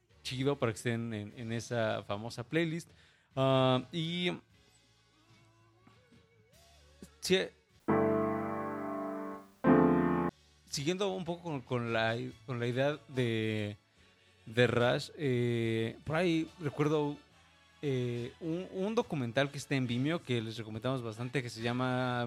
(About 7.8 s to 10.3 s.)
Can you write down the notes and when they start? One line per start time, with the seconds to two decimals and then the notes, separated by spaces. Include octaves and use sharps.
7.88 G2 D3 A3 E4 G4
9.64 E2 D3 F3 A3 C4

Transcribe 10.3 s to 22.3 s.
siguiendo un poco con, con la, con la idea de, de Rush, eh, por ahí recuerdo eh, un, un documental que está en Vimeo que les recomendamos bastante que se llama